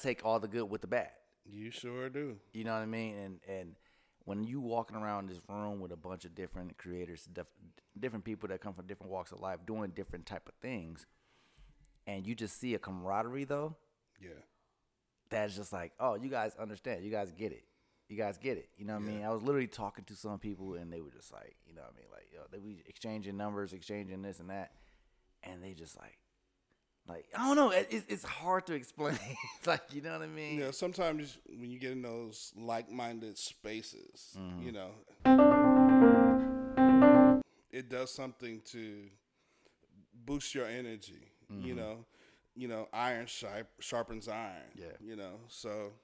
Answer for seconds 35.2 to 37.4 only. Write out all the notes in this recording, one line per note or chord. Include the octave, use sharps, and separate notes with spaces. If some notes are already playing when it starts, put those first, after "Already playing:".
C4
D4
D4
C4
C4
C4
A#3
C4
C4
C4
D4
C4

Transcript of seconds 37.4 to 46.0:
it does something to boost your energy. You Mhm. know, you know, iron sharp, sharpens iron. Yeah. you know, so